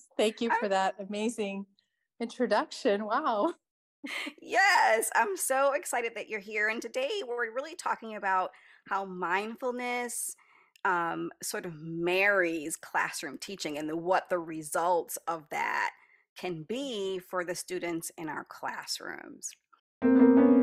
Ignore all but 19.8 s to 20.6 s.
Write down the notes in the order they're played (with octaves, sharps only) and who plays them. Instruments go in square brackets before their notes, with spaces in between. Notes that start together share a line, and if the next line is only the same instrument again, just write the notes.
[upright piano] A#3 C4
B3
A#3 C4
B3 C#4